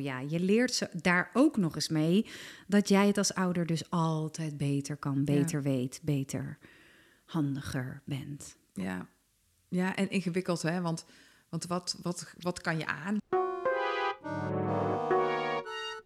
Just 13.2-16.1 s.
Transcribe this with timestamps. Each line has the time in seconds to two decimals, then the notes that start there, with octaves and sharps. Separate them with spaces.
13.33 F4 F#4
13.65 G4 G#4 B4 C5
14.23 G#2 D3 F#3 D4 D#4
14.66 D#3 A#3 B3
15.11 F#4 A#4 C#5
15.65 A4 A#5 F#6